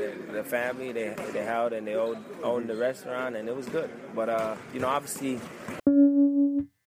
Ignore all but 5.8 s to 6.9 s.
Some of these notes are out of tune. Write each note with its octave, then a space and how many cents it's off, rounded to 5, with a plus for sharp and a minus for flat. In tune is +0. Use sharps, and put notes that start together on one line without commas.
C#4 +30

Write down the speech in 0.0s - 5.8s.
The, the family they they held and they owned, owned the restaurant and it was good. But uh, you know obviously